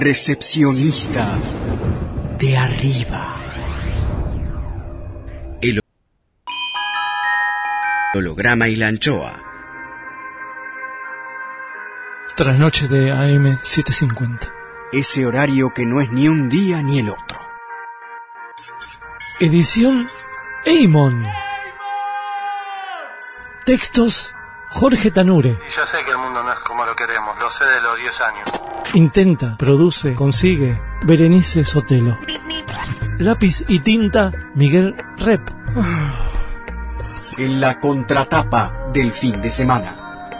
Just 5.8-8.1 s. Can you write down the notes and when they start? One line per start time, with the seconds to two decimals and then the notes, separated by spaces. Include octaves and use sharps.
6.47 B5 D#7 G7
6.74 G#5 B5 D#6 G#6 D#7
6.94 G#5 B5 E6 G#6 A6
7.23 A#6
7.65 G#5
7.83 G6 D7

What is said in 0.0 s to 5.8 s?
recepcionista de arriba. El